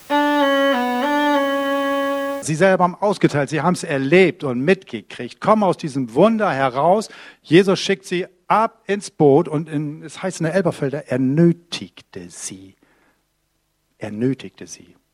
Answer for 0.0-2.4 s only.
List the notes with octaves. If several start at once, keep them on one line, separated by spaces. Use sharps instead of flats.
D4
C#4
B3
D4
C#4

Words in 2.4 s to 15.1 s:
Sie selber haben ausgeteilt, sie haben es erlebt und mitgekriegt, kommen aus diesem Wunder heraus. Jesus schickt sie ab ins Boot und in, es heißt in der Elberfelder, er nötigte sie. Er nötigte sie.